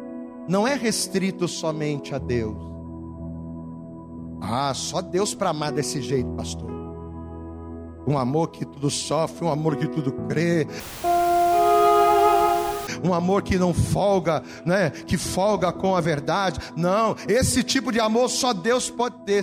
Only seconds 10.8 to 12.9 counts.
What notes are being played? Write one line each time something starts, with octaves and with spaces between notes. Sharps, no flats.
F4
G#4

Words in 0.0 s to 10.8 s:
não é restrito somente a Deus. Ah, só Deus para amar desse jeito, pastor um amor que tudo sofre, um amor que tudo crê,